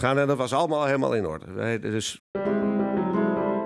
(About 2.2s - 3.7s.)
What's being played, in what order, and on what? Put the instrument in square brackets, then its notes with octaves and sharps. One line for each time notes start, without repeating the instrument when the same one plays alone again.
[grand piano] G3
[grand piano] G#3 [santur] C4 E4 G4
[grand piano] G#3
G3
F#3
[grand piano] G#3 [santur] E4 A4 C5
[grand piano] G3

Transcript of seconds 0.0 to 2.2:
gaan. En dat was allemaal helemaal in orde. Wij, dus,